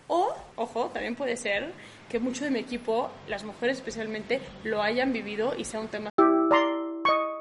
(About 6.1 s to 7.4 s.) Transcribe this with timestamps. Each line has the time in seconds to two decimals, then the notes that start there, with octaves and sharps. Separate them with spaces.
6.18 E4 G4
6.51 D5 A#5 C6
7.05 D#5 C#6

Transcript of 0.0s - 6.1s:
O, ojo, también puede ser que mucho de mi equipo, las mujeres especialmente, lo hayan vivido y sea un tema